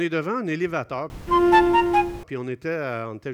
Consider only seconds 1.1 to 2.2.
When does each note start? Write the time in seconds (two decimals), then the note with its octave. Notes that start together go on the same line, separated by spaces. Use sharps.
1.31 F4 C6
1.52 A5
1.73 A#5
1.93 G#5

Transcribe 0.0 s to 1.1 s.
est devant un élévateur,